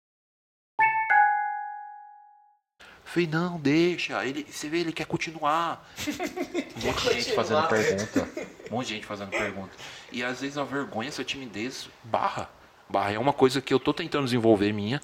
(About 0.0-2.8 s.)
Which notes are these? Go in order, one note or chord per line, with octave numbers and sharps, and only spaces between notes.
A5 A6 C#7 E7
G5 G#5 F#6 G#6 C7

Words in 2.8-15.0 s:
falei, não, deixa. Ele, você vê, ele quer continuar. Um monte de gente fazendo pergunta. Um monte de gente fazendo pergunta. E às vezes a vergonha, essa timidez, barra. Barra é uma coisa que eu tô tentando desenvolver minha.